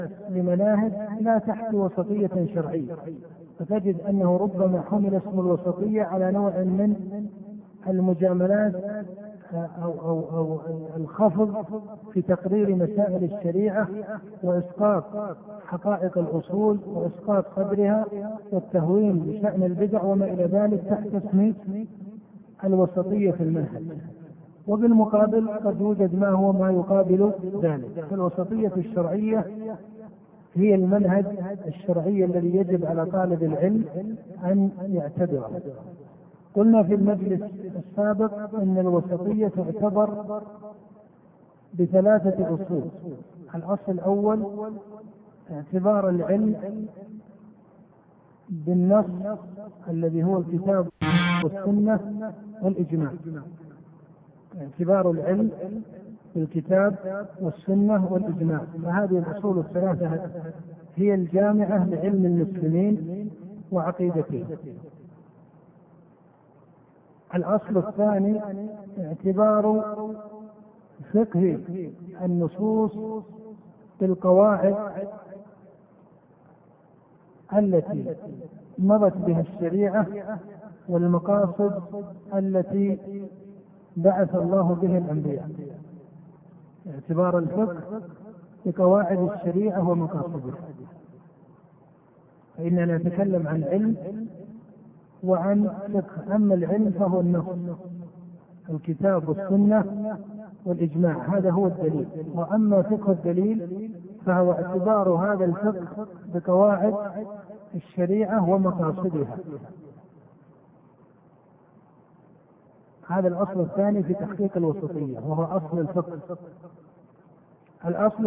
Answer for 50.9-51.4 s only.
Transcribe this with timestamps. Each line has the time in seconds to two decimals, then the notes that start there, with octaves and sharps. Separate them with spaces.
51.02 D#3
51.10 F3